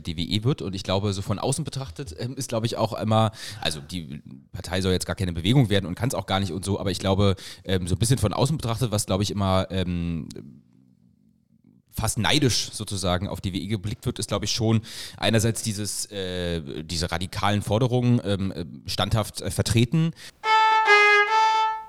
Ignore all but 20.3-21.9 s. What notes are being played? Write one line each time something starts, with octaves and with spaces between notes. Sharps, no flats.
A4
G#4
A4